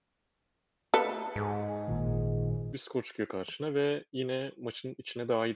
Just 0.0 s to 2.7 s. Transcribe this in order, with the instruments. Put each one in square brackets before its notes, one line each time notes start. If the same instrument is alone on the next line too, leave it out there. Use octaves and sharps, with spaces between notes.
[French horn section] A3 [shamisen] A4 B4
[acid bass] G#2 [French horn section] G#4
[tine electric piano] A1 A#2 D#3